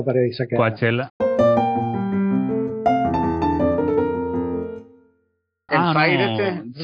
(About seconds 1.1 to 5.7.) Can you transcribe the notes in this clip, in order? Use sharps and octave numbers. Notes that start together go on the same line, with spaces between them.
A#3 C5
A#2 D5
A#3 G5
A#2
G3
G3
C3
A3
A3
C3 F5
E2
A5
E2
D3 A5
F2 D5
D3 A#4
A4
F2 A#4
F2
F2
A3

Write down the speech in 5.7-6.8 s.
Ah, este?